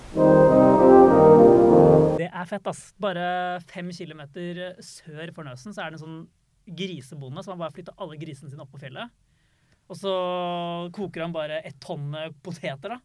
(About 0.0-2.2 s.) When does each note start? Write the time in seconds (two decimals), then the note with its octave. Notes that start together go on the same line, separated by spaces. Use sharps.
0.14 F2 D#3 G3 D#4 C5
0.45 C3 G3 C4 D#4 C5
0.75 F2 F3 C4 G4
1.05 G2 D#3 A#3 D#4 A#4
1.36 C2 A#2 G3 A#3 F4
1.67 F2 C3 D#3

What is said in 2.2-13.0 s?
Det er fett, ass. Bare fem kilometer sør for Nøsen så er det en sånn grisebonde som har bare flytta alle grisene sine opp på fjellet. Og så koker han bare et tonn med poteter, da.